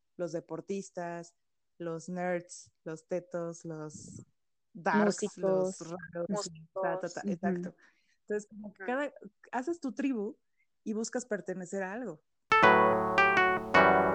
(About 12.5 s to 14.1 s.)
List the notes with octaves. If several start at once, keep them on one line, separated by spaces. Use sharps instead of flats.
A4
A2 F#3 B4
G4
F#4
F#2 E3 G3 F#4